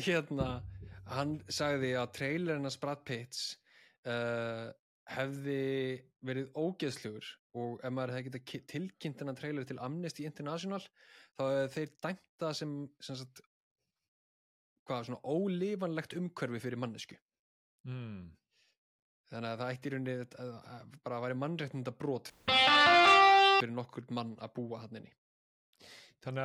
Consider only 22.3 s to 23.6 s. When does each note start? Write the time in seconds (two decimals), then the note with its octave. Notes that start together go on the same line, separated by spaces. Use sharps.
22.49 C4
22.67 D4
22.86 F4
23.05 G4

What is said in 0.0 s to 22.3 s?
hérna hann sagði að trailerinn að Brad Pitts uh, hefði verið ógeðslugur og ef maður hefði getað ki- tilkynnt þennan trailer til Amnesty International þá hefði þeir dæmt það sem, sem sagt, hvað, svona ólifanlegt umhverfi fyrir mannesku mm, þannig að það ætti í rauninni bara að væri mannréttinda brot